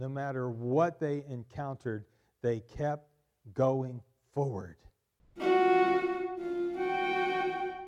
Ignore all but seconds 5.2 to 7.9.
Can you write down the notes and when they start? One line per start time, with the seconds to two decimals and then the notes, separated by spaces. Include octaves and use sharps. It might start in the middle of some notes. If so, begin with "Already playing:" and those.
5.38 F4 F#4
6.38 F4
6.77 F#4 G5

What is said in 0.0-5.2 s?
No matter what they encountered, they kept going forward.